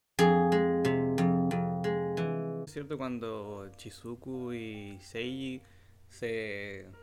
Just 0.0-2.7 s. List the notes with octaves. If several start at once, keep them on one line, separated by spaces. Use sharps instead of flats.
F2 G#4
G#3
C3
F2
F2
G#3
E3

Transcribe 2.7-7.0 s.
¿cierto? Cuando Chizuku y Seiji se,